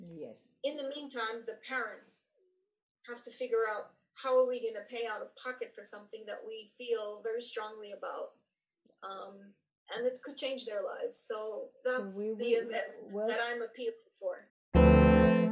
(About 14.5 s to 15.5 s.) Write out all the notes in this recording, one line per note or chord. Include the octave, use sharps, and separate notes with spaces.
D2 F3 A3 C4 B4